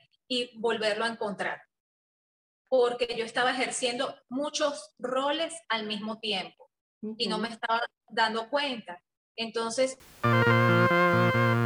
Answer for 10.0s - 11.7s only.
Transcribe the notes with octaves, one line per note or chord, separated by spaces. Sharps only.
A#2 D5
C5
A#4
A#2 C5
F3
F3
A#2
A#2